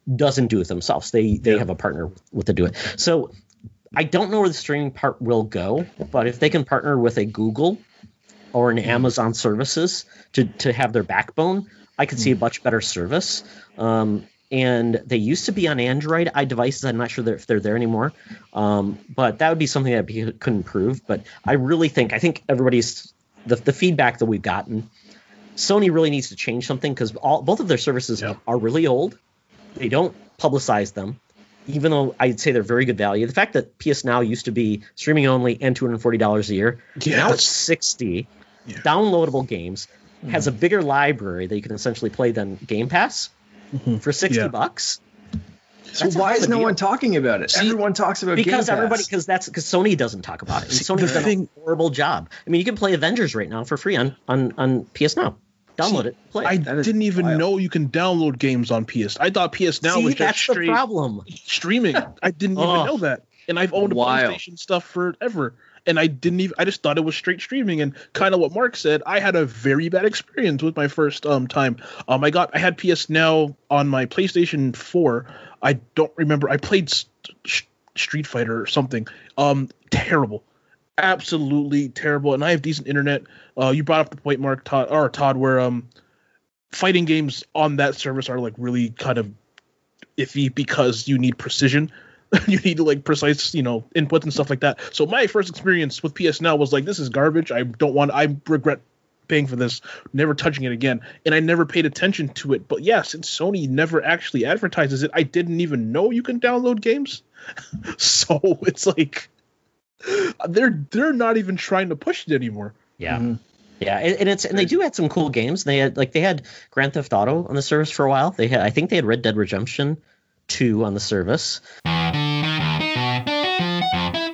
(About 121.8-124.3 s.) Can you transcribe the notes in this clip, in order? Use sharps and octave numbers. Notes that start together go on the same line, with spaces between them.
E2
D3
D#3
D#2
D#4
B2
D4
F#4
F3
F#5
F2
E4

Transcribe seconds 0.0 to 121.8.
doesn't do it themselves. They they have a partner with to do it. So I don't know where the streaming part will go, but if they can partner with a Google or an Amazon services to to have their backbone, I could see a much better service. Um, and they used to be on Android i devices. I'm not sure if they're there anymore, um, but that would be something that could improve. But I really think I think everybody's the the feedback that we've gotten. Sony really needs to change something because all both of their services Yeah. are really old. They don't publicize them, even though I'd say they're very good value. The fact that PS Now used to be streaming only and two hundred forty dollars a year, Yeah, now it's sixty Yeah. downloadable games, has a bigger library that you can essentially play than Game Pass Mhm. for sixty Yeah. bucks. So That's why is no deal. one talking about it? See, Everyone talks about Because Game everybody, because that's because Sony doesn't talk about it. And See, Sony's the done thing- a horrible job. I mean, you can play Avengers right now for free on on on PS Now. Download See, it, play. I it. Didn't even wild. know you can download games on PS. I thought PS Now See, was just that's the straight problem. streaming. I didn't even know that. And I've owned Wild. PlayStation stuff forever. And I didn't even I just thought it was straight streaming and kind of what Mark said, I had a very bad experience with my first um time. Um I got I had PS Now on my PlayStation 4. I don't remember I played St- St- Street Fighter or something. Um terrible. Absolutely terrible. And I have decent internet. Uh you brought up the point Mark Todd or Todd where um fighting games on that service are like really kind of iffy because you need precision. you need like precise, you know, inputs and stuff like that. So my first experience with PS Now was like, this is garbage. I don't want. I regret paying for this. Never touching it again. And I never paid attention to it. But yeah, since Sony never actually advertises it, I didn't even know you can download games. so it's like they're they're not even trying to push it anymore. Yeah. Mhm. Yeah, and, and it's and they do had some cool games. They had like they had Grand Theft Auto on the service for a while. They had I think they had Red Dead Redemption 2 on the service.